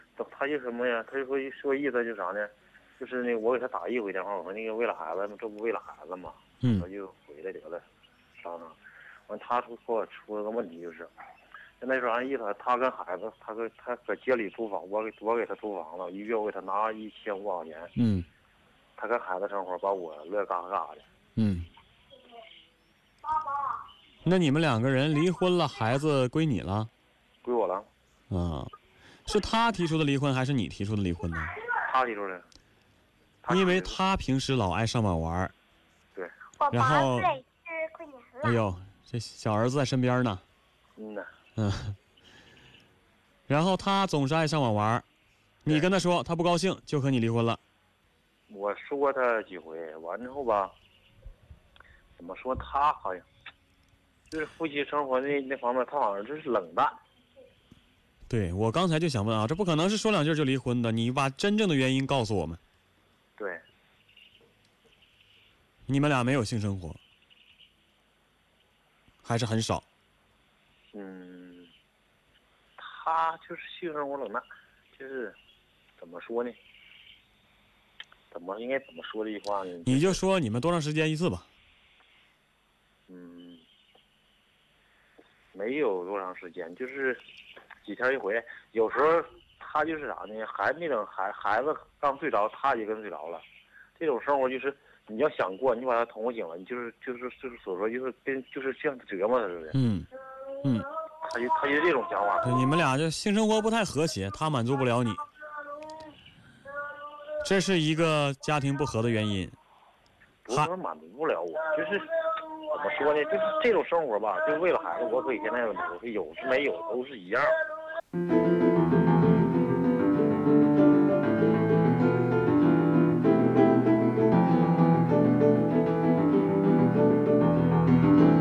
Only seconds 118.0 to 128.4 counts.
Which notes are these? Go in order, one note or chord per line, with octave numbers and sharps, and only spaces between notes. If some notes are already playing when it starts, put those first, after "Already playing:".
F3
B3 E4 A4
F3
B3 E4 A4
E2
C3 F3 A3
E2
C3 F3 A3
C3
F3 B3
C3
F3 B3
G2
D3 A3
G2
D3 A3
D3
G3 D4 F4
D3
G3 D4 F4
A2
E3 A3
A2
E3 A3
B2
B3 F4 A4
B2
B3 F4 A4
G2
E3 B3 F4
G2
E3 B3 F4
B2
A3 C4 E4 G4
B2
A3 C4 E4 G4
B2
A3 E4 A4
B2
A3 E4 A4
F2
E3 B3
F2
E3 B3
B2
A3 D4 A4
B2
A3 D4 A4
E3
B3 E4 A4
E3
B3 E4 A4
G2
E3 G3 B3
G2
E3 G3 B3
B2
A3 D4 A4
B2
A3 D4 A4
E2
B2 B3
E2
B2 B3
G2
E3 A3 C4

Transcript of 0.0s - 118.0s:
他就什么呀？他就说说意思就啥呢？就是那我给他打一回电话，我说那个为了孩子，这不为了孩子嘛？嗯。他就回来得了，商量。完，他出说出了个问题就是。现在说啥意思？他跟孩子，他搁他搁街里租房，我给我给他租房子，一月我给他拿一千五百块钱。嗯。他跟孩子生活，把我乐嘎嘎的。嗯。爸爸。那你们两个人离婚了，孩子归你了？归我了。啊，是他提出的离婚，还是你提出的离婚呢？他提出的。因为他平时老爱上网玩对。然后。哎呦，这小儿子在身边呢。嗯呐。嗯，然后他总是爱上网玩你跟他说，他不高兴就和你离婚了。我说他几回，完之后吧，怎么说他好像就是夫妻生活那那方面，他好像就是冷淡。对我刚才就想问啊，这不可能是说两句就离婚的，你把真正的原因告诉我们。对，你们俩没有性生活，还是很少。嗯，他就是性生活冷淡，就是怎么说呢？怎么应该怎么说这句话呢？你就说你们多长时间一次吧。嗯，没有多长时间，就是几天一回。有时候他就是啥呢？还没等孩孩子刚睡着，他也跟睡着了。这种生活就是你要想过，你把他捅醒了，你就是就是就是所说就是跟就是像折磨他似的。嗯嗯，他就他就这种想法。对，你们俩这性生活不太和谐，他满足不了你，这是一个家庭不和的原因。不是说满足不了我，就是怎么说呢？就是这种生活吧，就是为了孩子，我可以现在我是有是没有都是一样。